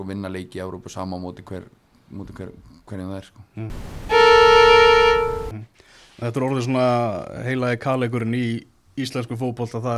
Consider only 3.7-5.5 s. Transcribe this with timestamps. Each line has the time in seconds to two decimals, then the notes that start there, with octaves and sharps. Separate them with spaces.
4.11 A4 A#4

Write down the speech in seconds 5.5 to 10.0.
-hmm. Þetta er orðið svona heilaði kalekurinn í íslensku fókbólta það